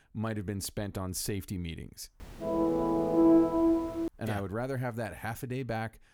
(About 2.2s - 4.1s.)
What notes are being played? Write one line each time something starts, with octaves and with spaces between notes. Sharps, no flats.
A2 E3 G#3 B3 E4
E4
E4
E4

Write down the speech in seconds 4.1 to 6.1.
And I would rather have that half a day back